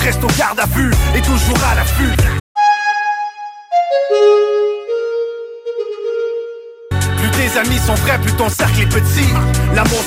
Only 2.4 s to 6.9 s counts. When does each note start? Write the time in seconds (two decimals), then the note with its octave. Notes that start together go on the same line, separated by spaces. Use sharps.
2.55 G#5
3.71 F5
3.90 C#5
4.09 G#4
4.87 A#4
5.64 A#4
5.77 G#4
5.90 G#4
6.02 A#4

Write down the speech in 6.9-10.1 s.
Plus tes amis sont vrais, plus ton cercle est petit. L'amour